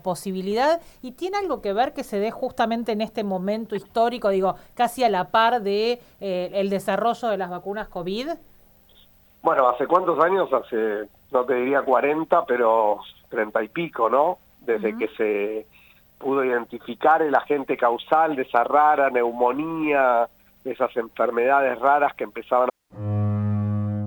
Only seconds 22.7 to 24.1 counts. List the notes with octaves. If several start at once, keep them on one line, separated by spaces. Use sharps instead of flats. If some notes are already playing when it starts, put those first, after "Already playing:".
G#2